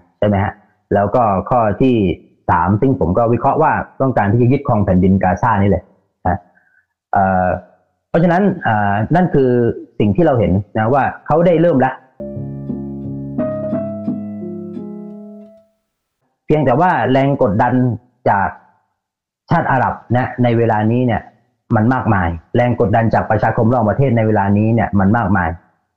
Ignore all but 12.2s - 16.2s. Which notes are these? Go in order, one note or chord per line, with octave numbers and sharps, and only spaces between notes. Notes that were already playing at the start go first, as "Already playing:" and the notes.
Already playing: C#2 D5
C#3
C#2
C#3
G#2 D#5
D#5
G#2 E5
G#2
F3
G#3